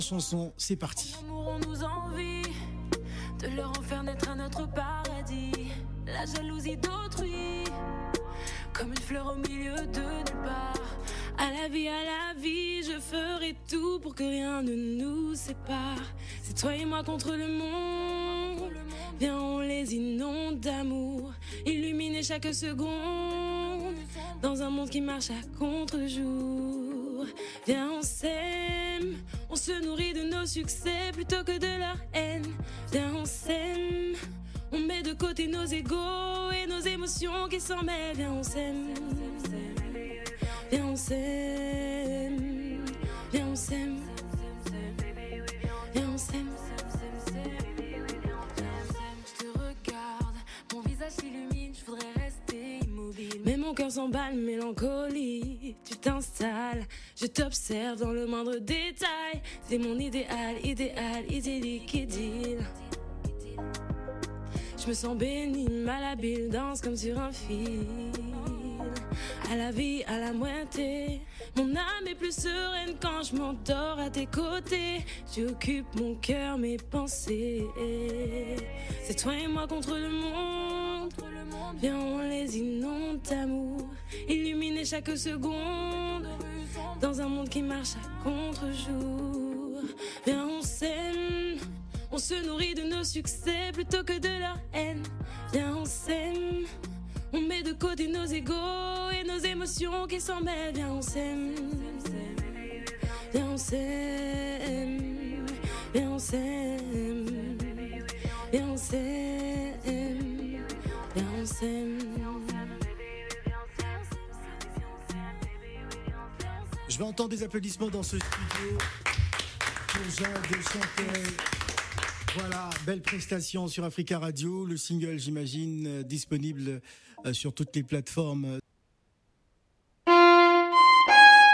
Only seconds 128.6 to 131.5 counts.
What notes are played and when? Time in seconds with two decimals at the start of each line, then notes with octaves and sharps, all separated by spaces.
130.07 F4
130.74 C6
131.09 G#5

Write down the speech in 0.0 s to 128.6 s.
chanson, c'est parti. On nous envie de leur en faire naître un autre paradis. La jalousie d'autrui, comme une fleur au milieu de nulle part. À la vie, à la vie, je ferai tout pour que rien ne nous sépare. C'est toi et moi contre le monde. Viens, on les inonde d'amour, illuminer chaque seconde. Dans un monde qui marche à contre-jour. Viens, on s'aime, on se nourrit de nos succès plutôt que de leur haine. Viens, on s'aime, on met de côté nos égaux et nos émotions qui s'en mêlent. Viens, on s'aime, s'aime, viens, on s'aime, viens, on s'aime. Je te regarde, mon visage s'illumine, je voudrais rester immobile. Mais mon cœur s'emballe, mélancolie. Tu t'installes, je t'observe dans le moindre détail. C'est mon idéal, idéal, idyllique, idylle. Je me sens bénie, malhabile, danse comme sur un fil. À la vie, à la moitié. Mon âme est plus sereine quand je m'endors à tes côtés. Tu occupes mon cœur, mes pensées. C'est toi et moi contre le monde. Viens, on les inonde d'amour. Illuminer chaque seconde. Dans un monde qui marche à contre-jour. Viens, on s'aime. On se nourrit de nos succès plutôt que de leur haine. Viens, on s'aime. On met de côté nos égaux et nos émotions qui s'en mêlent. Viens, on s'aime. Viens, on s'aime. Viens, on s'aime. Viens, on s'aime. Viens, on s'aime. Je vais des applaudissements dans ce studio pour Jade Chantel. Voilà, belle prestation sur Africa Radio. Le single, j'imagine, euh, disponible euh, sur toutes les plateformes